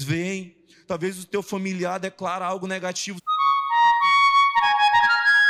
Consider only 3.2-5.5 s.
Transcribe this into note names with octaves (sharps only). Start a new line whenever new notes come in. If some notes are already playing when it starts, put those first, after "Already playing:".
D#6
C#6
A#5
C#6
A#5
G#5
G#5
A#5
G#6
F6
G#6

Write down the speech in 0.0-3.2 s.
veem. Talvez o teu familiar declara algo negativo